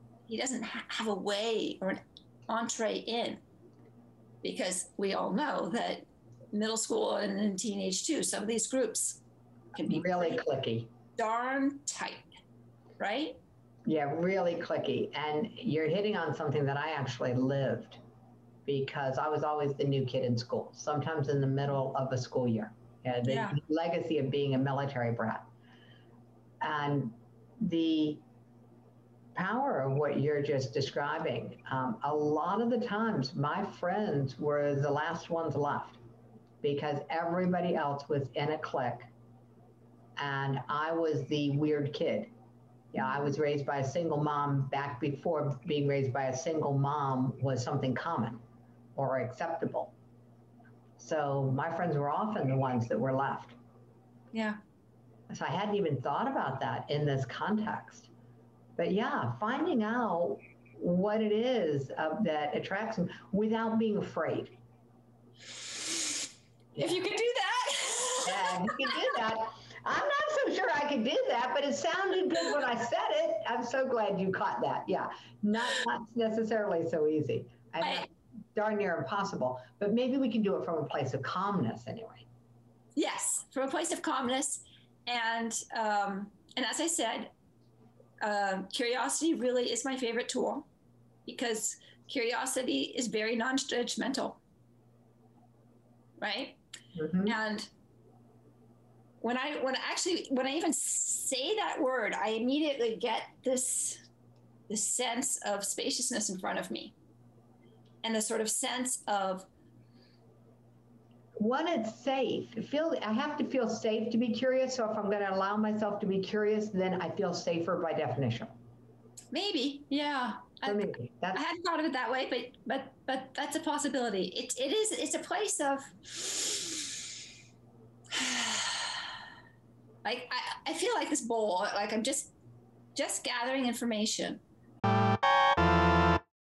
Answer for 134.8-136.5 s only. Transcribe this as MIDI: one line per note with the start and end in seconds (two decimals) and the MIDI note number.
134.84 135.15 45
134.84 135.15 55
135.23 135.53 73
135.23 135.53 79
135.23 135.53 80
135.23 135.53 82
135.57 136.16 40
135.57 136.16 53
135.57 136.16 69